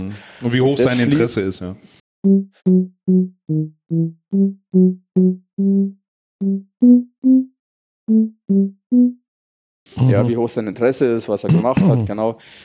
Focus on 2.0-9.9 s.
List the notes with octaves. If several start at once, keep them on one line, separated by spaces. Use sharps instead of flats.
G3
F#3
F#3
D#3
E3
G3
F#3
F#3
G3
G3
B3
C4
A3
G3
B3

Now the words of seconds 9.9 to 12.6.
Ja, wie hoch sein Interesse ist, was er gemacht hat, genau.